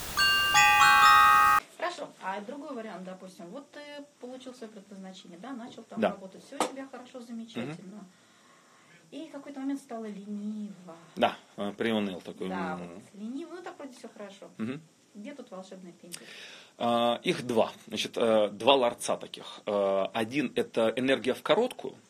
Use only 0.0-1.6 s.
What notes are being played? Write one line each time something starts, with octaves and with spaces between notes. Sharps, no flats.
D6 G6 F7
G#5 D6 A#6 B6 D#7 E7
C#6 E6 F#6 G6
D#6 E6 A#6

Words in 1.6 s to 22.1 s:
Хорошо. А другой вариант, допустим, вот ты получил свое предназначение, да, начал там Да. работать, все у тебя хорошо, замечательно. И в какой-то момент стало лениво. Да, э, приуныл такой. Да, вот лениво, ну так вроде все хорошо. Мгм. Где тут волшебный пендель? А, Их два. Значит, э, два ларца таких. Э, Один– это энергия в короткую,